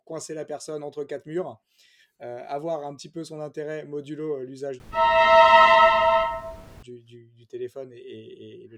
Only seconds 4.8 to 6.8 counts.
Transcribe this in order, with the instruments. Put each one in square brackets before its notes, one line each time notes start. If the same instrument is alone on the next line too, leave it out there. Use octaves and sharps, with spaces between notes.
[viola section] E5 A#5 C6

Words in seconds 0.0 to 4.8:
coincer la personne entre quatre murs, euh, avoir un petit peu son intérêt modulo l'usage